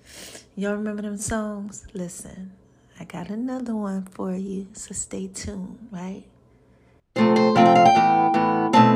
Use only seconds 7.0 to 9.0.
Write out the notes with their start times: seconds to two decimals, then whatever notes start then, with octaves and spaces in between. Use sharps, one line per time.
7.16 C3 F3 A3 C4 C5
7.36 C5
7.55 C3 F3 A3 C4 G5
7.66 G5
7.75 F5
7.85 G5
7.95 A2 E3 B3
8.34 A2 E3 B3
8.73 B2 A3 C4 A5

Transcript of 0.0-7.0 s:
Y'all remember them songs? Listen, I got another one for you, so stay tuned, right?